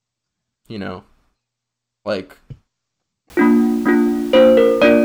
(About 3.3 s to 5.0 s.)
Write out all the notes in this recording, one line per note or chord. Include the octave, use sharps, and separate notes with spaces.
A#3 D4 F4
A#3 D4 F4
A#3 D4 F4 C5
A#4
A#3 D4 F4 D5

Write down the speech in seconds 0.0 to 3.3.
You know, like